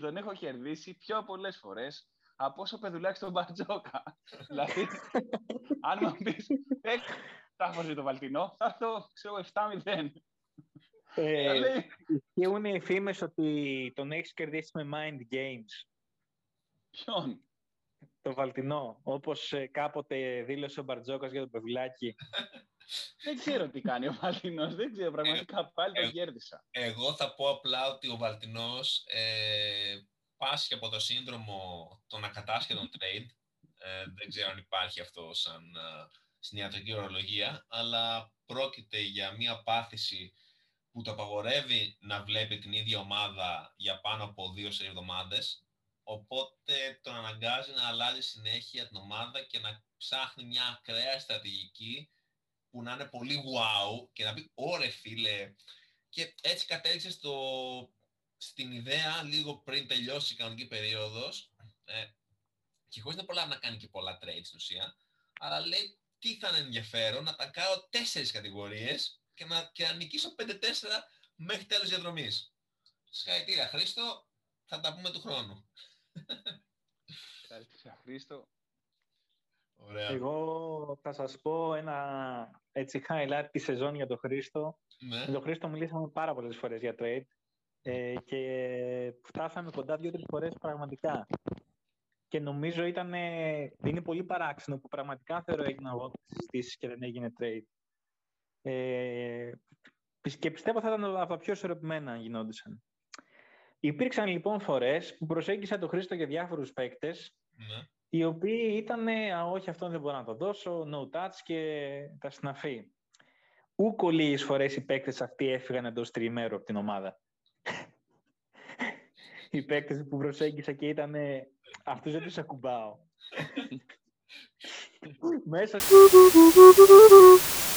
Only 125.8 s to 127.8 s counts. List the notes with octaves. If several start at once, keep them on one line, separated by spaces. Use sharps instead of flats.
G4
F#4
E4
F#4
G4
G4
A4
G4
F#4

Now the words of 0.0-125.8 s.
τον έχω κερδίσει πιο πολλές φορές από όσο παιδουλάκι στον Μπαρτζόκα. δηλαδή, αν μου πεις, «Ε, θα έχω το Βαλτινό, θα έρθω, ξέρω, 7-0. Ε, Θα λέει, Ισχύουν οι φήμες ότι τον έχεις κερδίσει με mind games. Ποιον; Το Βαλτινό, όπως ε, κάποτε δήλωσε ο Μπαρτζόκας για το πευλάκι. Δεν ξέρω τι κάνει ο Βαλτινός. Δεν ξέρω, πραγματικά πάλι ε, τον κέρδισα. Εγώ θα πω απλά ότι ο Βαλτινός ε, πάσχει από το σύνδρομο των ακατάσχετων trade. Ε, δεν ξέρω αν υπάρχει αυτό σαν ε, στην ιατρική ορολογία, αλλά πρόκειται για μία πάθηση που το απαγορεύει να βλέπει την ίδια ομάδα για πάνω από δύο σε εβδομάδες, οπότε τον αναγκάζει να αλλάζει συνέχεια την ομάδα και να ψάχνει μια ακραία στρατηγική που να είναι πολύ wow και να πει «Ωρε φίλε, και έτσι κατέληξε στο, στην ιδέα λίγο πριν τελειώσει η κανονική περίοδος ε, και χωρίς να προλάβει να κάνει και πολλά trades στην ουσία, αλλά λέει τι θα είναι ενδιαφέρον να τα κάνω τέσσερις κατηγορίες και να, και να νικήσω 5-4 μέχρι τέλος διαδρομής. Συγχαρητήρια Χρήστο, θα τα πούμε του χρόνου. Ευχαριστήσα, Χρήστο. Ωραία. Εγώ θα σας πω ένα έτσι highlight τη σεζόν για τον Χρήστο. Ναι. Με τον Χρήστο μιλήσαμε πάρα πολλές φορές για trade ε, και φτάσαμε κοντά δύο-τρεις φορές πραγματικά. Και νομίζω ήταν, είναι πολύ παράξενο που πραγματικά θεωρώ έγιναν εγώ συζητήσεις και δεν έγινε trade. Ε, και πιστεύω θα ήταν από τα πιο ισορροπημένα αν γινόντουσαν. Υπήρξαν λοιπόν φορές που προσέγγισα τον Χρήστο για διάφορους παίκτες ναι. οι οποίοι ήταν, α, όχι αυτόν δεν μπορώ να το δώσω, no touch και τα συναφή. Ούκο λίγες φορές οι παίκτες αυτοί έφυγαν εντός τριημέρου από την ομάδα. οι παίκτες που προσέγγισα και ήταν αυτούς δεν τους ακουμπάω. Μέσα